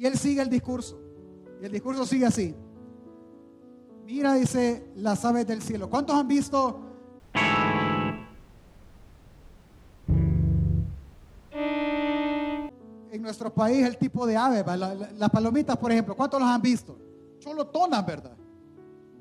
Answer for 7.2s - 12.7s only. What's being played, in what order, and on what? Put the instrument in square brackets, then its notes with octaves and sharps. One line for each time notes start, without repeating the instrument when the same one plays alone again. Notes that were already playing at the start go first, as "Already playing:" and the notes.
[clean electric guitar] D2 G#2 E3 A3 E4 C#5
[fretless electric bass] F#1 C#2 E3
[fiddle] D4 D#4